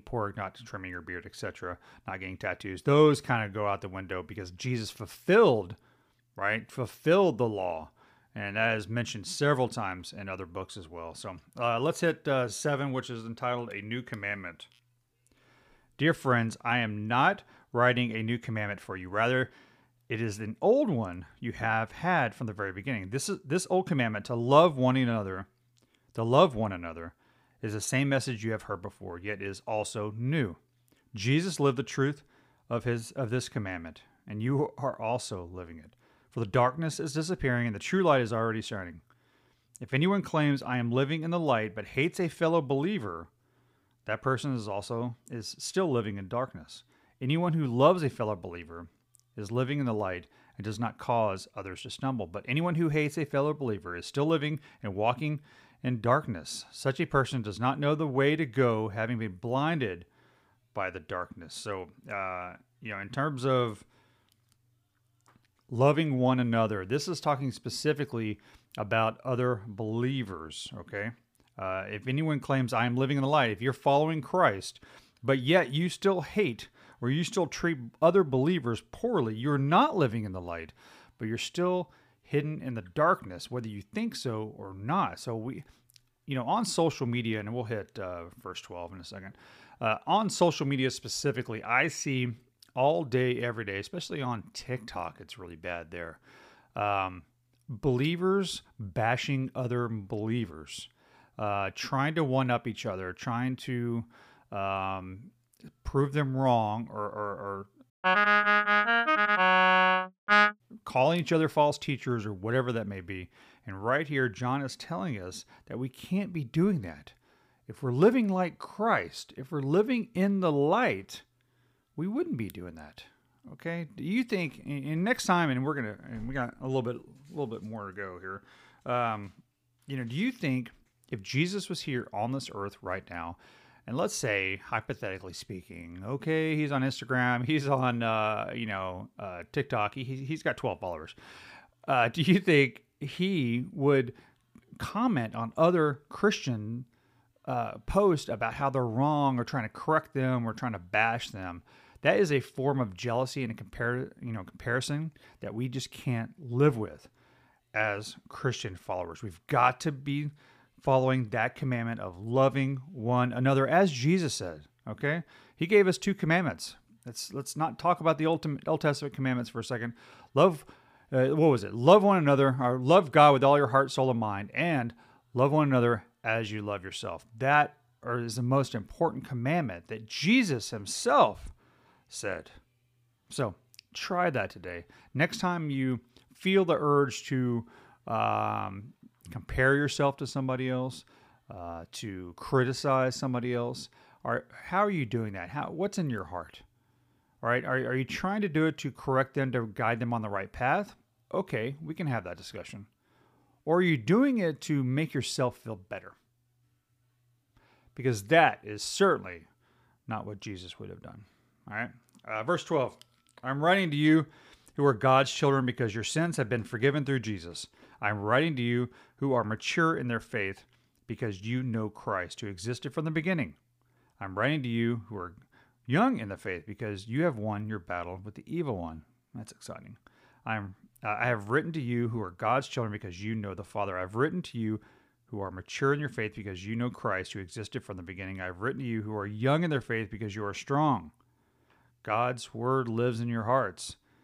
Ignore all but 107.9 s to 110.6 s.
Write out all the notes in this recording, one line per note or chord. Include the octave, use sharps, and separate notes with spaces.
F#3
G#3
G#3
G#3
G#3
A#3
D#4
G#3
G#3
F#3
G#3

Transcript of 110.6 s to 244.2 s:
calling each other false teachers or whatever that may be. And right here, John is telling us that we can't be doing that. If we're living like Christ, if we're living in the light, we wouldn't be doing that. Okay? Do you think? And next time, and we're gonna, and we got a little bit, a little bit more to go here. Um, you know, do you think if Jesus was here on this earth right now, and let's say hypothetically speaking okay he's on instagram he's on uh, you know uh, tiktok he, he's got 12 followers. Uh, do you think he would comment on other christian uh, posts about how they're wrong or trying to correct them or trying to bash them? That is a form of jealousy and a compare, you know comparison that we just can't live with as christian followers. We've got to be following that commandment of loving one another as Jesus said. Okay? He gave us two commandments. Let's let's not talk about the ultimate Old Testament commandments for a second. Love uh, what was it? Love one another, or love God with all your heart, soul, and mind, and love one another as you love yourself. That is the most important commandment that Jesus himself said. So try that today. Next time you feel the urge to um, compare yourself to somebody else, uh, to criticize somebody else? Are, how are you doing that? How, what's in your heart? All right, are, are you trying to do it to correct them, to guide them on the right path? Okay, we can have that discussion. Or are you doing it to make yourself feel better? Because that is certainly not what Jesus would have done. All right, uh, verse 12 I'm writing to you who are God's children because your sins have been forgiven through Jesus. I'm writing to you who are mature in their faith because you know Christ, who existed from the beginning. I'm writing to you who are young in the faith because you have won your battle with the evil one. That's exciting. I'm uh, I have written to you who are God's children because you know the Father. I've written to you who are mature in your faith because you know Christ, who existed from the beginning. I've written to you who are young in their faith because you are strong. God's word lives in your hearts.